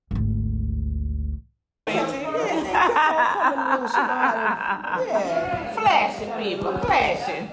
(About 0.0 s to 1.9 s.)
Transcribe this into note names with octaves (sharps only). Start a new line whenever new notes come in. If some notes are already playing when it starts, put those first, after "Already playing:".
G#1 D2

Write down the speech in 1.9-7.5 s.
ain't you? Yeah. Flashing people, flashing.